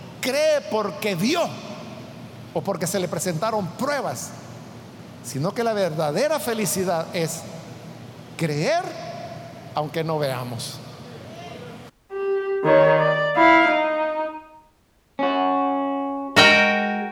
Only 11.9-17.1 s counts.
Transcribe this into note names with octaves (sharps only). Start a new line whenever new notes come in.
G4
D#3 C#5
D5
E4 F5
D#4
C#4 F#4
G#3 F#4 A#4 G5